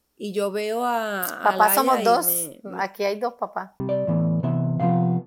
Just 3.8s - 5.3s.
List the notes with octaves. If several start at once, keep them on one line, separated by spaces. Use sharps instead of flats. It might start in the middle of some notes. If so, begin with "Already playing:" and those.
Already playing: C3 G3
D5
A2 E3 B3
C3 E3 B3 E5
C3 F3 B3 F5